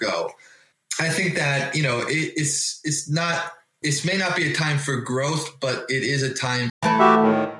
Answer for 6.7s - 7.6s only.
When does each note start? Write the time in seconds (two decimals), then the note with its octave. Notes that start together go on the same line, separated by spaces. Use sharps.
6.82 E3 A3 B4
6.99 F#4 G4 E5
7.22 A2 D#3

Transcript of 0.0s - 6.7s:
go. I think that, you know, it, it's, it's not, it may not be a time for growth, but it is a time